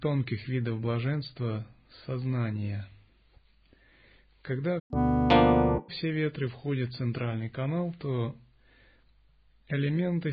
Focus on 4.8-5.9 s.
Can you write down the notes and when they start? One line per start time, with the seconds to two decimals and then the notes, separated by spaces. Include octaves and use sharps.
4.93 D2 B2 D3 B3
5.30 F3 A#3 D4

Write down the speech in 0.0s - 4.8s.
тонких видов блаженства– сознания. Когда